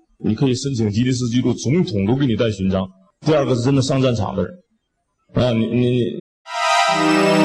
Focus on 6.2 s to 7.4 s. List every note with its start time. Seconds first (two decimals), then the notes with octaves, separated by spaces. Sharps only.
6.45 E5 F5 G5 A#5 B5 D#6
6.85 E3 G3 D#4 E7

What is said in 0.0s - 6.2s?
你可以申请吉尼斯纪录，总统都给你戴勋章。第二个是真的上战场的人，啊，你你